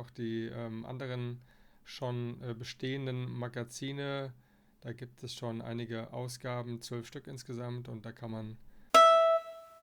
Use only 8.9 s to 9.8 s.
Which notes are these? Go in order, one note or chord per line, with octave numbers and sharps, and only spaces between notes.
E5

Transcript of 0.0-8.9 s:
auch die ähm, anderen schon äh, bestehenden Magazine, da gibt es schon einige Ausgaben, zwölf Stück insgesamt und da kann man,